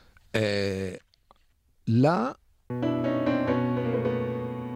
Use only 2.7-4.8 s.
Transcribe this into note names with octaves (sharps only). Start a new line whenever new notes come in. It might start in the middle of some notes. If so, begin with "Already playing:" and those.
Already playing: B2
D4 E4
C#4 D#4
C4 D4
B2 B3 C#4
B3
A#3
A3 B3
A3 B3